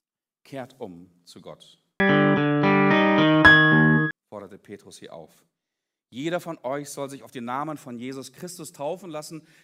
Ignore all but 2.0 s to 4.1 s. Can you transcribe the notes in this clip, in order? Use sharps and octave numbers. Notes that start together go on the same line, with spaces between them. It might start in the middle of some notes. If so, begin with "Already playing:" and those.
Already playing: G3 G#6
D3
D3
G3
D#4
D#3
D#3 G#6
D#2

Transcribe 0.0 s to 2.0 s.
Kehrt um zu Gott,